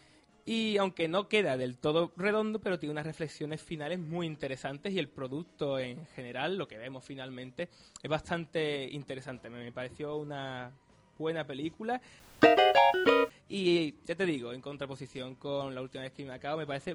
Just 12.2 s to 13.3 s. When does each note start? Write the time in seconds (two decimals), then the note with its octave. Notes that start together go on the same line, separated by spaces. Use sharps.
12.43 D#4 A#4 E5 F5
12.57 G4 G#4 C5 D#5 F#5
12.75 C#5 F5 G5 G#5 A#5
12.94 F#4
13.06 C#4 A#4 B4 D5 D#5